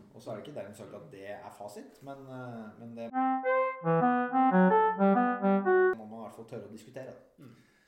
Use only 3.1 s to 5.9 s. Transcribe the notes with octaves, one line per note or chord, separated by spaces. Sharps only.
C4
C5
E3
B3
C4
F#3
A4
G3
B3
G3
F#4